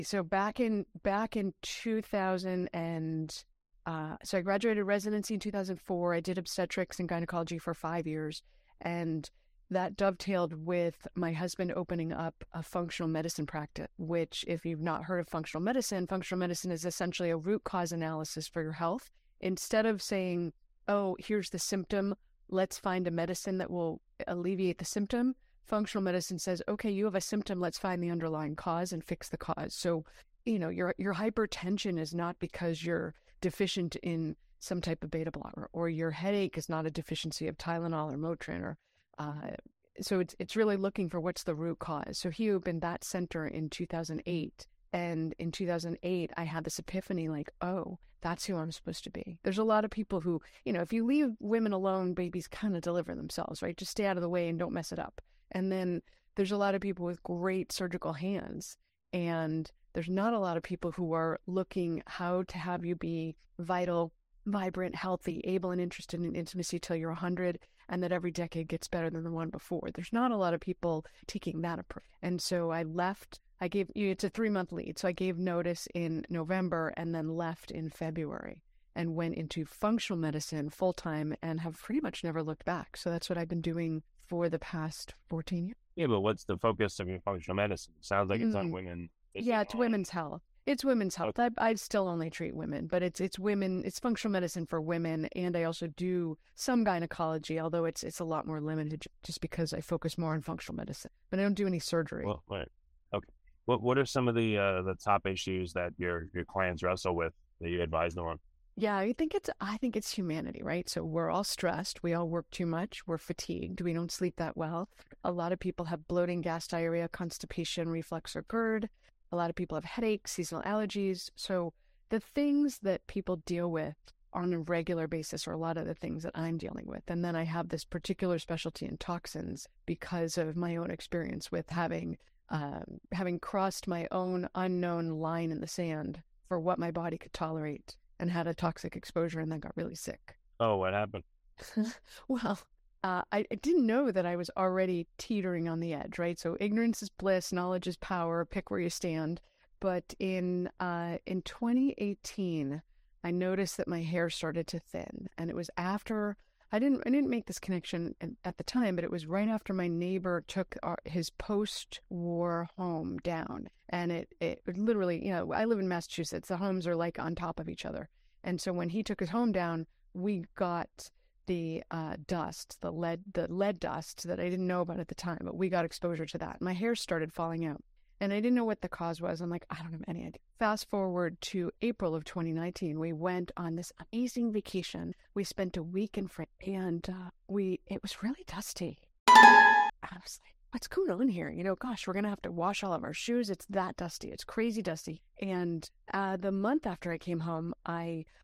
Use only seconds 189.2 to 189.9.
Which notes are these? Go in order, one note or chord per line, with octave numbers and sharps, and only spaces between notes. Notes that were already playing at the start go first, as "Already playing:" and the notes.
B5
A5
G#5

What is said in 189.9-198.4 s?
I was like, what's going on here? You know, gosh, we're gonna have to wash all of our shoes. It's that dusty. It's crazy dusty. And uh, the month after I came home, I